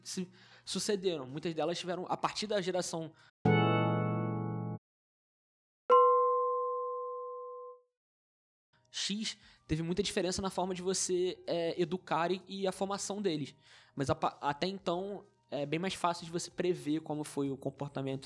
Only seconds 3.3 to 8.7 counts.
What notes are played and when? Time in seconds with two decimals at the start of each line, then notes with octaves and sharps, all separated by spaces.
3.45 A#2 E3 G#3 C#4 A4 F#5
5.90 B4 C6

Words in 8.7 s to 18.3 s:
X, teve muita diferença na forma de você é, educar e, e, a formação deles. Mas a, até então é bem mais fácil de você prever como foi o comportamento